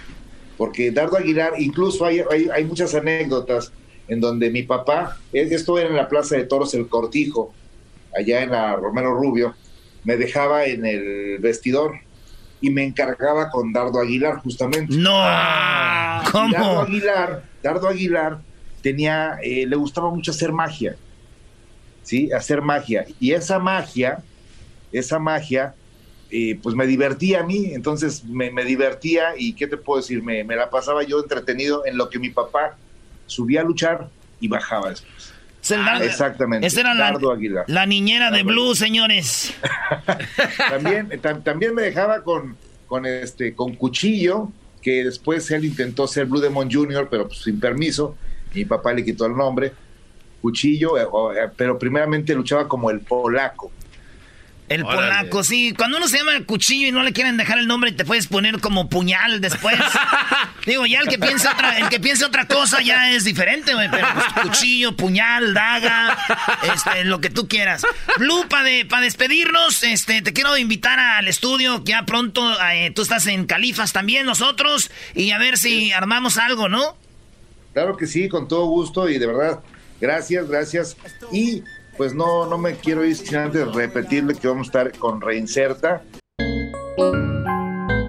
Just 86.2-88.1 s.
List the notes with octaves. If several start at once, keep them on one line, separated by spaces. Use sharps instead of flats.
C2 A3 A#3 C#4 G#6 C7
C#5
F#3 C#4 D#4 C#5 D#5
E2 A2 D3 F6
F#3 G5 G#5 C6
A1 G#3 B3 G6 C7